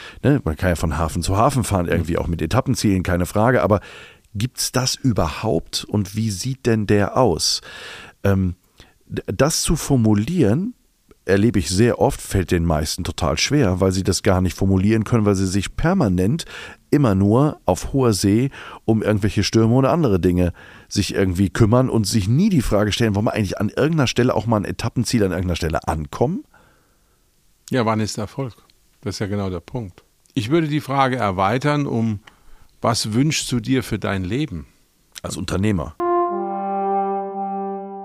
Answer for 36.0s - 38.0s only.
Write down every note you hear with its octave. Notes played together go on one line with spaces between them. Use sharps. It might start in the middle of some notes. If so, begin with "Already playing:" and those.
Already playing: F4
G3
G3